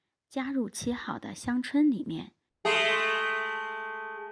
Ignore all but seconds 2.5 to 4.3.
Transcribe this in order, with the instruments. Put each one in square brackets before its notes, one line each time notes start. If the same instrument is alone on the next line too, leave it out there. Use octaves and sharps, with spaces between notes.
[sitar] G#3 A3 G#4